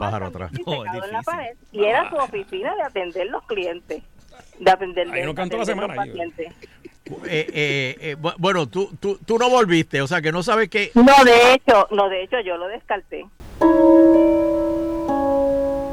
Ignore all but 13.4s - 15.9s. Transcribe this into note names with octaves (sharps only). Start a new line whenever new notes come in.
D#4 E4 C#5 A#5
D5
C#4